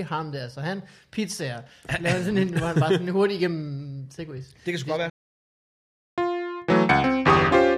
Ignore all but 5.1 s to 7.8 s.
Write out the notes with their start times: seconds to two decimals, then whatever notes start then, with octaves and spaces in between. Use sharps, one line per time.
6.18 F4
6.68 E3 F#3 A3
6.89 C#2 F#5 C#7
7.04 C4
7.25 G1 E2 G4 C#6 D#6
7.51 C#4 F4 G4 C5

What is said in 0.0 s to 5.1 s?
ham der, så han pizzaer. Laver sådan en, hvor han bare sådan hurtigt igennem Segways. Det kan sgu godt være.